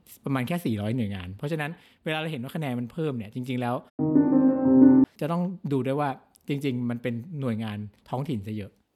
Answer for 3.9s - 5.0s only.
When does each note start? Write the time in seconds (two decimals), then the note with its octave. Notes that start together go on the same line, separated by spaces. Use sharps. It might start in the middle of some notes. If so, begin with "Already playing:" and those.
3.99 D#3
4.15 D4
4.32 C4
4.48 C4
4.65 C3
4.81 D4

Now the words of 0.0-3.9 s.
ประมาณแค่ 400 หน่วยงาน เพราะฉะนั้น เวลาเราเห็นว่าคะแนนมันเพิ่มเนี่ยจริง ๆ แล้ว